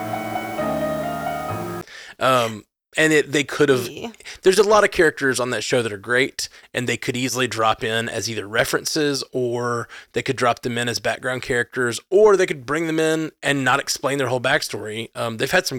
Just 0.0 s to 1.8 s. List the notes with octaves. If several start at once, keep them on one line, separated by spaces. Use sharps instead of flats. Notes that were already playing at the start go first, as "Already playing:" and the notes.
Already playing: A#1 A2 A3 D#4 F#5
F#5
F#5
D#2 D#3 A3 C#4 D#5
D#5
F5
F5
F#5
A1 A2 F3 D#6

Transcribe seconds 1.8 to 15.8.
um and it they could have there's a lot of characters on that show that are great and they could easily drop in as either references or they could drop them in as background characters or they could bring them in and not explain their whole backstory um, they've had some